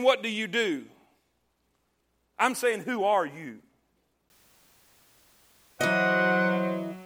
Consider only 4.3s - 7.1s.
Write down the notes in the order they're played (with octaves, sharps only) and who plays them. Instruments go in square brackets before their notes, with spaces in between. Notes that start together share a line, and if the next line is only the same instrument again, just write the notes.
[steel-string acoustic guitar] E3 D#5 [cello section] F#3 [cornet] C5 [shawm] F#5